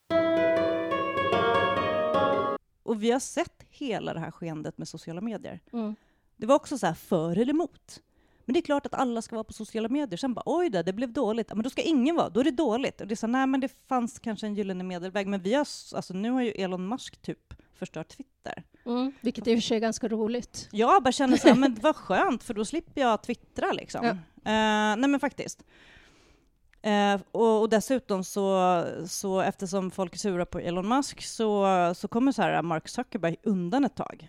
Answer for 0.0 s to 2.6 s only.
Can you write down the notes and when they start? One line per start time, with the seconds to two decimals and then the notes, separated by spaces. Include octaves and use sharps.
0.10 E4
0.37 B4
0.56 D5
0.91 C#5
1.17 C#5
1.32 A#3
1.54 C#5
1.76 D#5
2.14 C#4
2.33 G#4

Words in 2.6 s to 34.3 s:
och vi har sett hela det här skeendet med sociala medier. Mm. Det var också så här för eller emot. Men det är klart att alla ska vara på sociala medier. Sen bara oj då, det blev dåligt. Ja, Men då ska ingen vara, då är det dåligt. Och det är så, nej men det fanns kanske en gyllene medelväg. Men vi har, alltså nu har ju Elon Musk typ förstört Twitter. Mm. Vilket i och för sig är ganska roligt. Jag bara känner så här, men vad skönt, för då slipper jag twittra liksom. Ja. Eh, nej men faktiskt. Eh, och, och dessutom så, så eftersom folk är sura på Elon Musk så, så kommer så här Mark Zuckerberg undan ett tag.